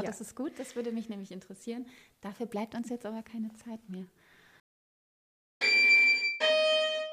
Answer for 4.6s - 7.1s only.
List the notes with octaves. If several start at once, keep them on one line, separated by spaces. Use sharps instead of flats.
D7
D#5